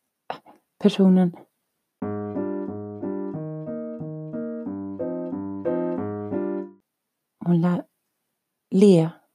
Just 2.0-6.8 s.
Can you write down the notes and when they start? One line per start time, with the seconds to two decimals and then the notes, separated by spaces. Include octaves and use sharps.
2.02 G#2
2.35 G3 D4 F4
2.68 G#2
3.01 G3 D4 F4
3.34 D#3
3.66 A#3 D#4
4.00 D#3
4.33 A#3 D#4
4.66 G2
4.99 F3 C4 D#4
5.32 G2
5.65 F3 C4 D#4
5.98 G#2
6.31 G3 D4 F4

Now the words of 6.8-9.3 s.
hon lär, le,